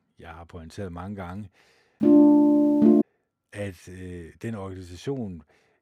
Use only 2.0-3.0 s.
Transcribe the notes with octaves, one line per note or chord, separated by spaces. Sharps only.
A3 D4 F4
A3 D4 F4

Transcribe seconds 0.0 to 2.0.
jeg har pointeret mange gange,